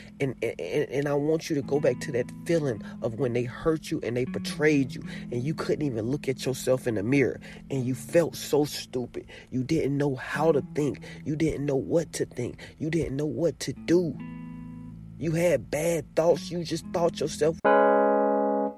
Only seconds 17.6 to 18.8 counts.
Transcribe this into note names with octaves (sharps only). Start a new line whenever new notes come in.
G#3 C#4 B4